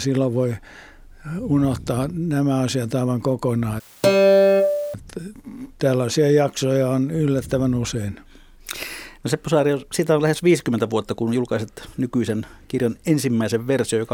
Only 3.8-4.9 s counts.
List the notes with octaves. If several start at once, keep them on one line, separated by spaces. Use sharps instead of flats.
G3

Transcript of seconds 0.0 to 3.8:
Silloin voi unohtaa nämä asiat aivan kokonaan.